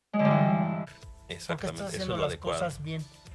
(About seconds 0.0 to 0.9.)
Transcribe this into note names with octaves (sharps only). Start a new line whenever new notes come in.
G#3
D3
G2
E3